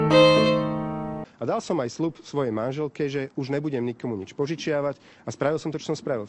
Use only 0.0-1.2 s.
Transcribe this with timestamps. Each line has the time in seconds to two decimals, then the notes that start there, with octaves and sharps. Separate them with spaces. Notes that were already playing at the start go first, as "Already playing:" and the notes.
Already playing: D#3 A3 A4
0.11 D#4 C5
0.36 A3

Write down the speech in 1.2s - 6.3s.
a dal som aj slub svojej manželke, že už nebudem nikomu nič požičiavať a spravil som to, čo som spravil.